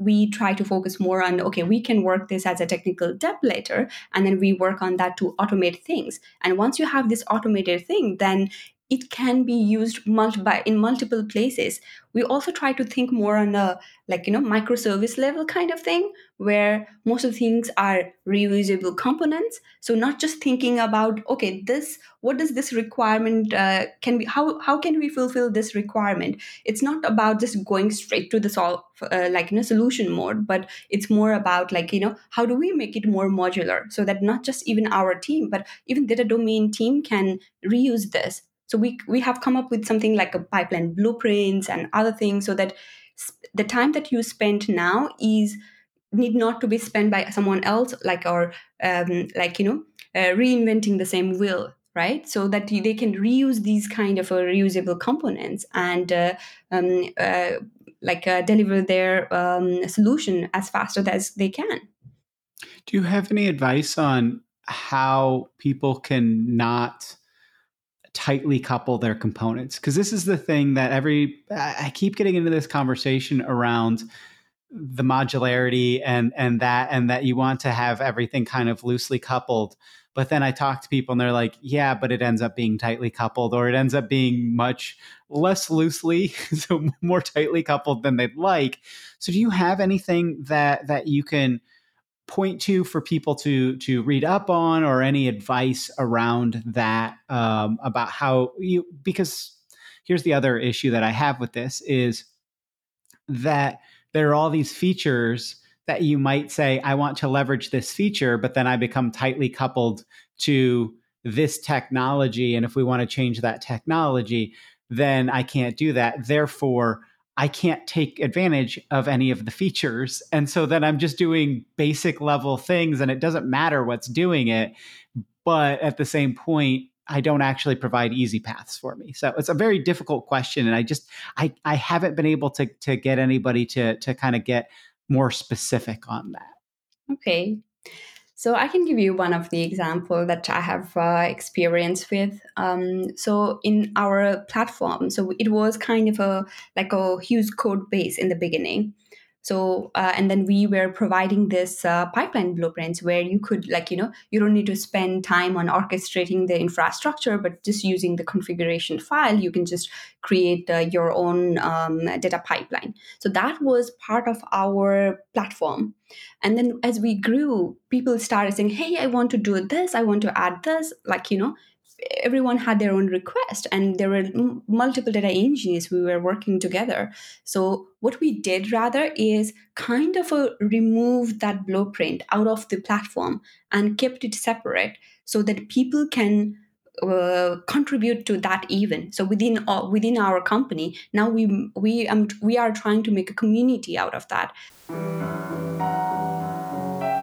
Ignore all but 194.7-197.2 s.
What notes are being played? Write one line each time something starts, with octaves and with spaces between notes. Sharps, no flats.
E3 G3
F#2
E3 G3
F#2 F#5 A#5
E3 G3
F#2
C#3 F#3
E5 G5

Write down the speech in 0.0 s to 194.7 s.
we try to focus more on okay we can work this as a technical debt later and then we work on that to automate things. And once you have this automated thing then it can be used multi- in multiple places. We also try to think more on a like you know microservice level kind of thing where most of the things are reusable components. So not just thinking about okay this what does this requirement uh, can be how how can we fulfill this requirement? It's not about just going straight to the solve uh, like in a solution mode but it's more about like you know how do we make it more modular so that not just even our team but even data domain team can reuse this so we we have come up with something like a pipeline blueprints and other things so that the time that you spend now is need not to be spent by someone else like or um, like you know uh, reinventing the same wheel right? So that they can reuse these kind of uh, reusable components and uh, um, uh, like uh, deliver their um, solution as fast as they can. Do you have any advice on how people can not tightly couple their components because this is the thing that every I keep getting into this conversation around the modularity and and that and that you want to have everything kind of loosely coupled but then I talk to people and they're like, yeah, but it ends up being tightly coupled or it ends up being much less loosely, so more tightly coupled than they'd like. So do you have anything that that you can point to for people to to read up on or any advice around that um, about how you because here's the other issue that i have with this is that there are all these features that you might say i want to leverage this feature but then i become tightly coupled to this technology and if we want to change that technology then i can't do that. Therefore I can't take advantage of any of the features. And so then I'm just doing basic level things and it doesn't matter what's doing it. But at the same point, I don't actually provide easy paths for me. So it's a very difficult question. And I just I, I haven't been able to to get anybody to to kind of get more specific on that. Okay. So I can give you one of the example that I have uh, experience with. Um, so in our platform, so it was kind of a like a huge code base in the beginning. So uh, and then we were providing this uh, pipeline blueprints where you could like you know you don't need to spend time on orchestrating the infrastructure, but just using the configuration file, you can just create uh, your own um, data pipeline. So that was part of our platform. And then as we grew, people started saying, "Hey, I want to do this. I want to add this." Like you know, everyone had their own request and there were m- multiple data engineers we were working together. So what we did rather is kind of a remove that blueprint out of the platform and kept it separate so that people can uh, contribute to that even so within uh, within our company now we we um, we are trying to make a community out of that